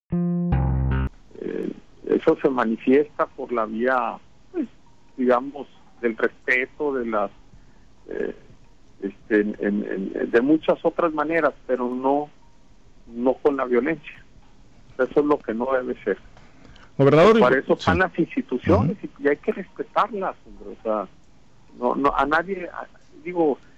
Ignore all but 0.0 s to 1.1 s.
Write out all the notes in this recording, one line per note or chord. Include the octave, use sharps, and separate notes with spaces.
F3
C2
C3